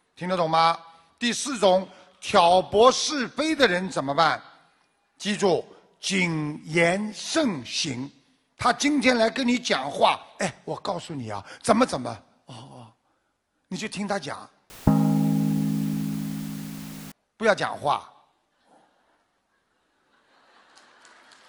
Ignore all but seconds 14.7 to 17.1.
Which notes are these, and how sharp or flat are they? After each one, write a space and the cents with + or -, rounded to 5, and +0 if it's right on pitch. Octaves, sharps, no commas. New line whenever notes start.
D#3 +15 G#3 +0 C#4 -45